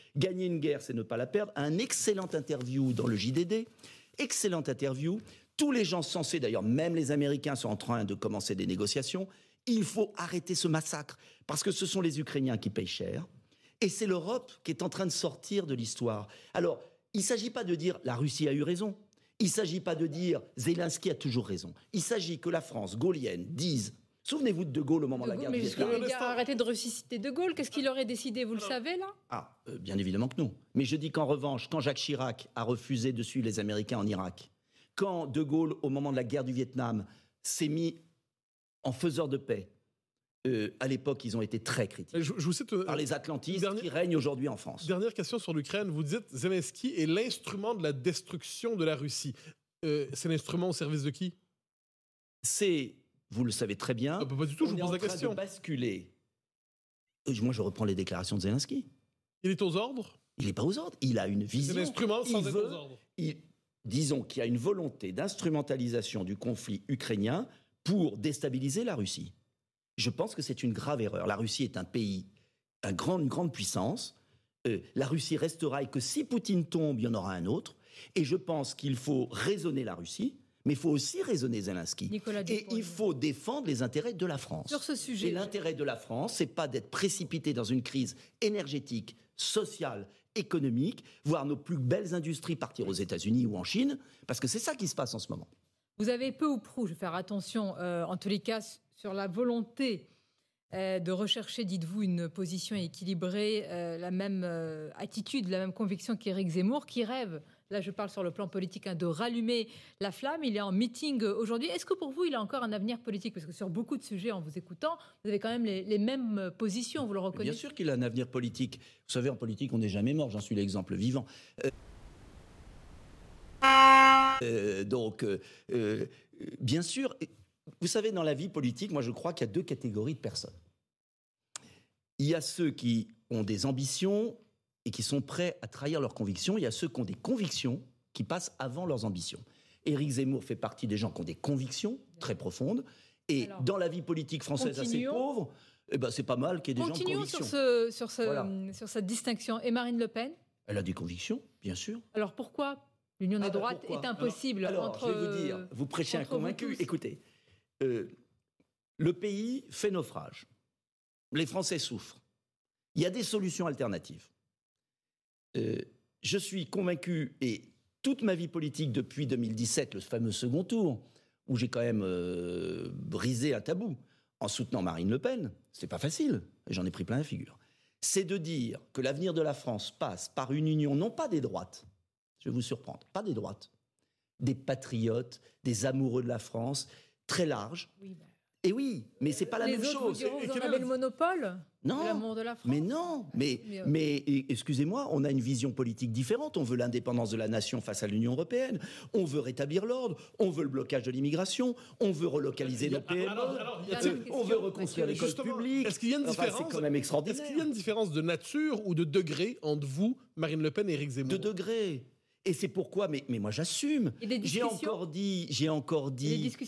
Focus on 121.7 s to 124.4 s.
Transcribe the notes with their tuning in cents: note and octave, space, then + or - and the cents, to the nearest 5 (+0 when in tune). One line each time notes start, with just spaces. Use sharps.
C4 +35